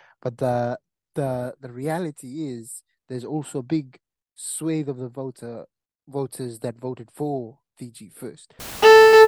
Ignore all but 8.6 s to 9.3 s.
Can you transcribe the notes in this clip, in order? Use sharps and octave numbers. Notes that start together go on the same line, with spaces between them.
A4